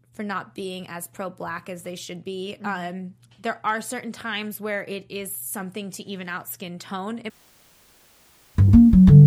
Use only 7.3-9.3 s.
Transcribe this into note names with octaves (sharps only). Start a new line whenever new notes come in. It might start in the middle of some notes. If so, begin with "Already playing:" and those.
G2
A#3 D4
F#3
G2 D3